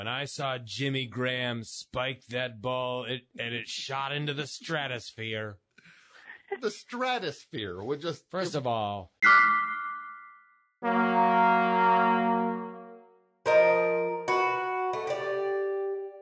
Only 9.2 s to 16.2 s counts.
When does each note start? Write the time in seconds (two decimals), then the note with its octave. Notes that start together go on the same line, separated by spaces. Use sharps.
9.23 D6 F6 F#6 B6 C7
10.83 F#3 A#3
13.46 F3 A#4 D#5
14.28 F#4 B4
14.93 A3
15.07 G4 D5